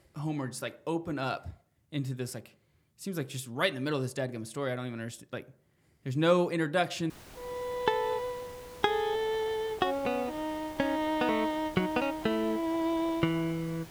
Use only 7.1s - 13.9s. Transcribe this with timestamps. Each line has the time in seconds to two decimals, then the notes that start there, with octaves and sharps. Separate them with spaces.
7.39 B4
7.88 A4
8.84 G#4 A4
9.82 C#4 F#4
10.06 B3
10.30 D#4
10.79 C#4 D#4
11.21 B3
11.29 A3
11.77 F#3 D#4
11.96 B3
12.02 C#4
12.25 A3 E4
13.23 E3